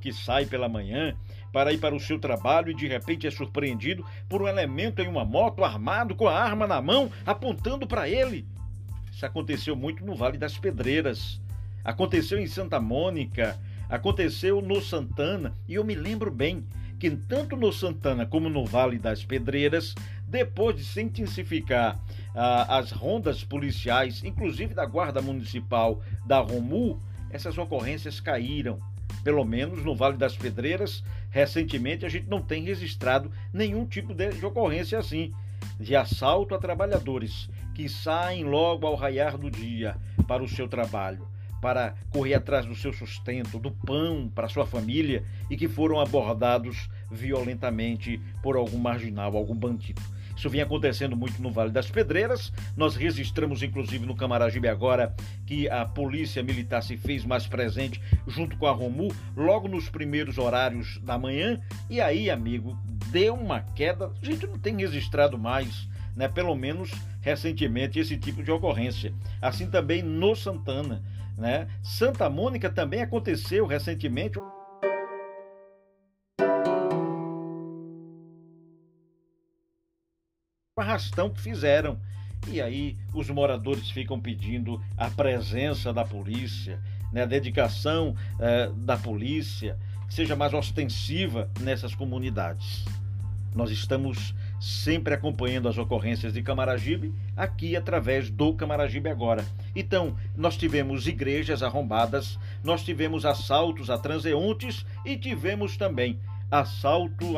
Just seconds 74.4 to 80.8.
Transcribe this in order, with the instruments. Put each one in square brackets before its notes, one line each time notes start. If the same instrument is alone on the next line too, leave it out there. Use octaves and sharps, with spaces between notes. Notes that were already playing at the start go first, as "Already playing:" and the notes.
Already playing: [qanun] G3
[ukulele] G4 A#4 D5
[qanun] G3 [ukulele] D4 G4 B4 E5
[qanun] F#3
E3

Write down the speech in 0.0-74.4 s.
que sai pela manhã para ir para o seu trabalho e de repente é surpreendido por um elemento em uma moto armado com a arma na mão apontando para ele. Isso aconteceu muito no Vale das Pedreiras. Aconteceu em Santa Mônica, aconteceu no Santana, e eu me lembro bem que tanto no Santana como no Vale das Pedreiras, depois de se intensificar ah, as rondas policiais, inclusive da Guarda Municipal da Romu, essas ocorrências caíram. Pelo menos no Vale das Pedreiras, recentemente a gente não tem registrado nenhum tipo de, de ocorrência assim, de assalto a trabalhadores que saem logo ao raiar do dia para o seu trabalho, para correr atrás do seu sustento, do pão para sua família e que foram abordados violentamente por algum marginal, algum bandido. Isso vinha acontecendo muito no Vale das Pedreiras. Nós registramos, inclusive, no Camaragibe agora, que a polícia militar se fez mais presente junto com a Romu, logo nos primeiros horários da manhã. E aí, amigo, deu uma queda. A gente não tem registrado mais, né? Pelo menos recentemente, esse tipo de ocorrência. Assim também no Santana. Né? Santa Mônica também aconteceu recentemente o